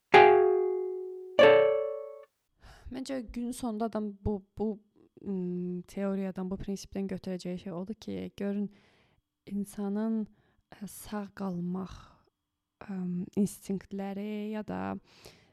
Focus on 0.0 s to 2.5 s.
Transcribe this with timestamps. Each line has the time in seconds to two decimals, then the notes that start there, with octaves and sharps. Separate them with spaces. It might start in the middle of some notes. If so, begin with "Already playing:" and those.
0.14 F#4 G#4 F5 G5 G#5
1.39 A4 C#5 D5